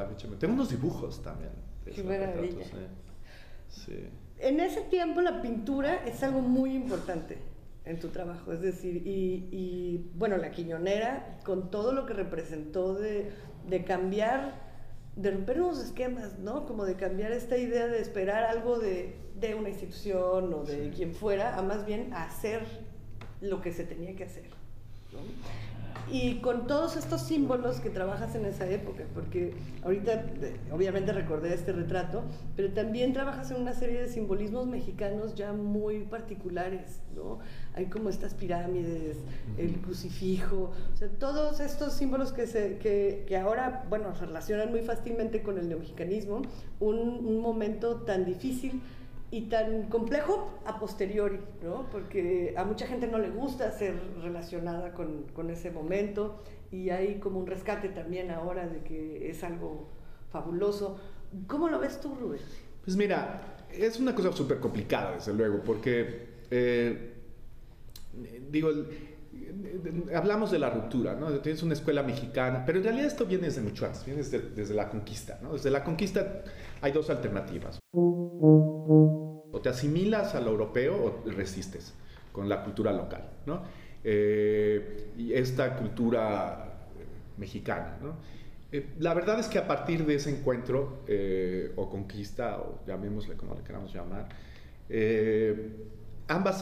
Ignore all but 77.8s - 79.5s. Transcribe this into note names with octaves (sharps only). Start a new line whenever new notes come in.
F3
D#3
D#3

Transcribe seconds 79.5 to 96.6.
o te asimilas a lo europeo o resistes con la cultura local, ¿no? Eh, y esta cultura eh, mexicana. Eh, la verdad es que a partir de ese encuentro, o conquista, o llamémosle como le queramos llamar, ambas